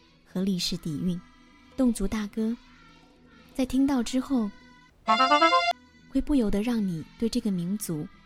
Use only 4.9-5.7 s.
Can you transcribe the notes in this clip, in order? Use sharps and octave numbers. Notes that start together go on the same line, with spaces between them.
A3 F5
C4
D4
E4
C5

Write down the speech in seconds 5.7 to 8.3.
会不由得让你对这个民族